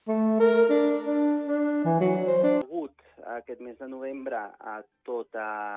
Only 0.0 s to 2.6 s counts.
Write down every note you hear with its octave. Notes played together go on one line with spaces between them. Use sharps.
A3
A#4
D4
D4
D4
E3
F#3
C5
D4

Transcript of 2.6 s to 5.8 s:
hagut aquest mes de novembre a, tota,